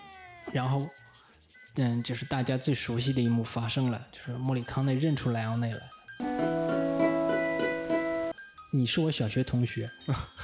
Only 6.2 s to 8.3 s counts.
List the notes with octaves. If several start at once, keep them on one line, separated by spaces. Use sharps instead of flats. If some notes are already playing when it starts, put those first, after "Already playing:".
Already playing: B3 D4
E3
C#4
E4
B4
B4
E4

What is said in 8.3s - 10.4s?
你是我小学同学，